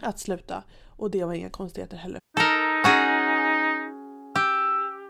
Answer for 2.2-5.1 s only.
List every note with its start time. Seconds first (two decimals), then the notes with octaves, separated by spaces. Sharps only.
2.37 D#4 A4 A#4
2.84 C#4 F#4 G#4
4.36 G4 E6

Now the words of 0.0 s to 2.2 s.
att sluta. Och det var inga konstigheter heller